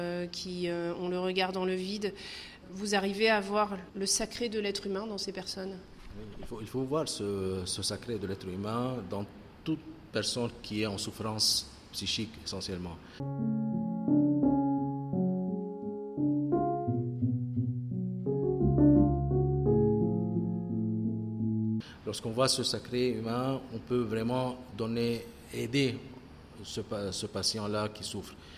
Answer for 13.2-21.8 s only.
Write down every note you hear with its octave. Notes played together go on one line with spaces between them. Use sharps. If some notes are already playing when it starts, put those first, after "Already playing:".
Already playing: C#3 C#4
A3
F3
C#3 D4
C#3 C#4
C#3
F#3
G#3
G#3
C#3 D4
G#3 F4
B2
B2
B2
F#3
C#3 G#4
F#4
C#2 F4
D4
C#2 F4
C#3 F#4
A2 G#4
F3
F3
A2
A3
A2